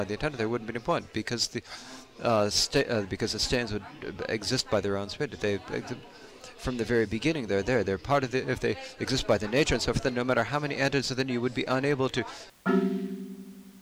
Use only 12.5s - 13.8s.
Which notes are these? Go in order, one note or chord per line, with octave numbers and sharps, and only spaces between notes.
F#3 G3 B3 C4 F#4 G4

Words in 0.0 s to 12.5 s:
the antidote, there wouldn't be any point because the uh, uh, because the stains would exist by their own spirit. They from the very beginning they're there. They're part of the if they exist by the nature and so forth. Then no matter how many antidotes, then you would be unable to. It